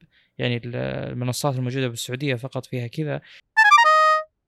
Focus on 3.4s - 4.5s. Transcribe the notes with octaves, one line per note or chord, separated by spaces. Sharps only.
A5
G#5
D6
A#5
D#5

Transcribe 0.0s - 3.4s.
يعني المنصات الموجودة بالسعودية فقط فيها كذا